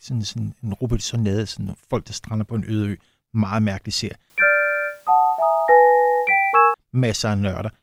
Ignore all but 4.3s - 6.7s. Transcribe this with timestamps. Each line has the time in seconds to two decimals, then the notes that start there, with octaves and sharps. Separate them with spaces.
4.38 D5 F6 G6 A6 D7
5.07 F#5 A5 D#6
5.38 E5 G#5 A#5 D#6
5.68 B4 G#5 A5 A#6
6.27 G5 B6 D7
6.53 A#4 G#5 C#6 E6 G#6 E7